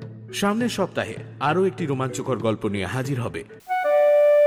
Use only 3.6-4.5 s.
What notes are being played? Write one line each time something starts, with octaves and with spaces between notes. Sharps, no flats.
F#5
D5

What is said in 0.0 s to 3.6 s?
সামনের সপ্তাহে আরও একটি রোমাঞ্চকর গল্প নিয়ে হাজির হবে